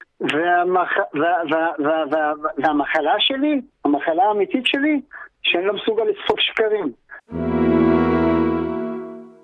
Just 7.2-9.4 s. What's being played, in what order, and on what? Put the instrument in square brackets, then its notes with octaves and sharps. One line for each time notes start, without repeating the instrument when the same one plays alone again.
[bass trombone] E2 [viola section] A#3 E4 F#4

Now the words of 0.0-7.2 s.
והמח... וה... וה... וה... וה... והמחלה שלי, המחלה האמיתית שלי, שאני לא מסוגל לספוג שקרים.